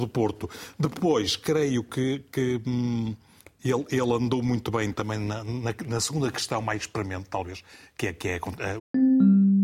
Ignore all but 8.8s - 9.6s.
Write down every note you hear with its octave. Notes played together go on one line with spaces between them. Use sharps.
C4
G3